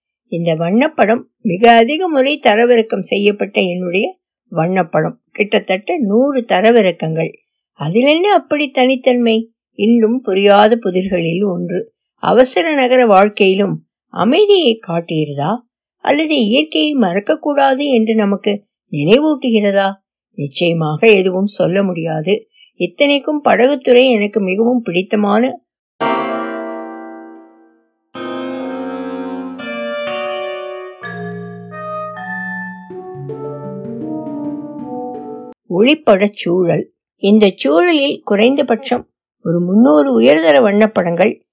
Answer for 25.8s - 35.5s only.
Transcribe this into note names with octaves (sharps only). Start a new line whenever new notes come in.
A#3 C4 E4 G4 C#5
A#2 E3 C4 D#4
F#2
A#3 D5
F#4 C#5 D#5
A#2 F3 G#4
D#5
F#3 A5
F#4
C#3
A4
D5
G3
A#3
D#4
D4
D4
B3
A4